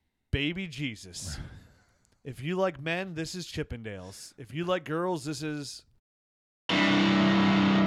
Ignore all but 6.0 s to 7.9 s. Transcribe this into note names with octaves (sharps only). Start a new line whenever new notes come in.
G2 E3